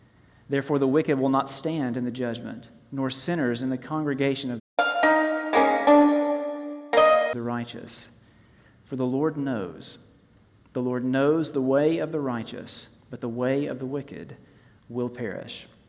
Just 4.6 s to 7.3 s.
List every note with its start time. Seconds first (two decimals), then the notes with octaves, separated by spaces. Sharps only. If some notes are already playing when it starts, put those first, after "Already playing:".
4.79 F5
5.03 D#4
5.53 G#3 A#3 C#4
5.87 D4
6.93 A#3 D#5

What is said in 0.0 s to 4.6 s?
Therefore, the wicked will not stand in the judgment, nor sinners in the congregation of